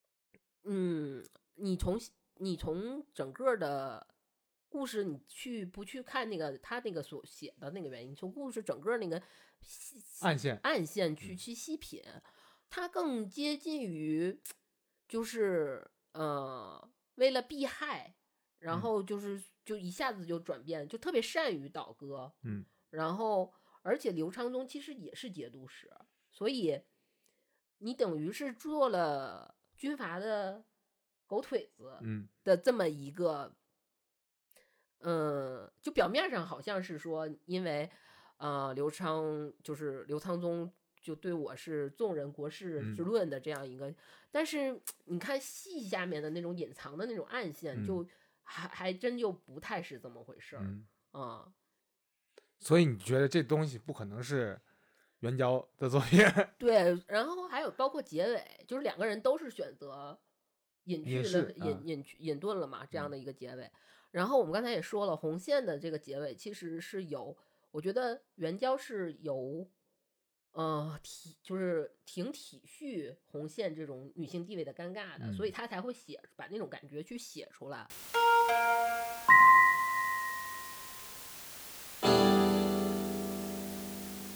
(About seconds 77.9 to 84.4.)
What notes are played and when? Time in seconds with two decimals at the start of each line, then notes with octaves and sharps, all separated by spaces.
78.14 A#4
78.49 A#3
79.29 C6 A#6 B6
82.03 E2 G3 A3 D4 G#4